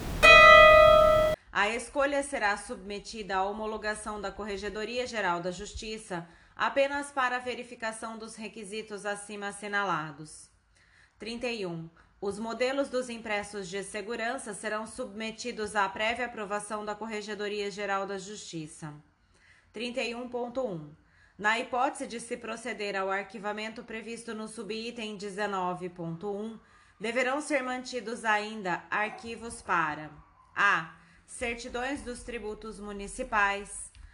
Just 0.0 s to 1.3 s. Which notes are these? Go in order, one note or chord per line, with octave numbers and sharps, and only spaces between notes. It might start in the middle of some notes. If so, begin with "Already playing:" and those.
D#5 E5